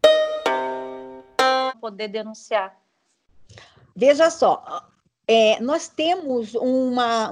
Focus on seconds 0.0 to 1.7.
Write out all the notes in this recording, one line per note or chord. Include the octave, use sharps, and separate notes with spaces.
D#5
C3
C4